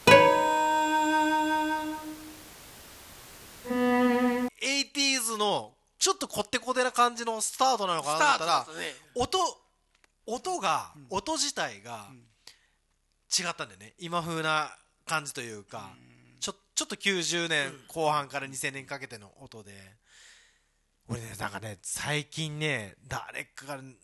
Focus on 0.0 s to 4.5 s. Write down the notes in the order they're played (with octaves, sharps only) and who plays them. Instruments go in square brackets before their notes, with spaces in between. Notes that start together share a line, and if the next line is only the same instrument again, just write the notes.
[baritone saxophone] D#4 [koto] B4 C#5
[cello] B3